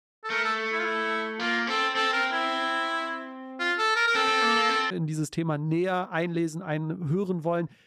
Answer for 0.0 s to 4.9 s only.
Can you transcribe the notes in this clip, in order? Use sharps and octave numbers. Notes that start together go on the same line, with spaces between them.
A4
A3 A#4
A4
E4
F4
E4
A#3 F4
C4 A4
C4 A4
A#4
E4
F4
A4
A#4
A#4
C4 A4
C4
A#3
A#3
C4